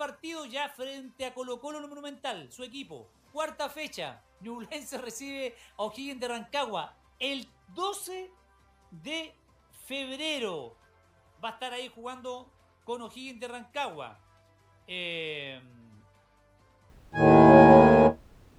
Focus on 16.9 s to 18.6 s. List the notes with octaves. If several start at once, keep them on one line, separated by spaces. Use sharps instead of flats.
D#2 A2 D#3 G#5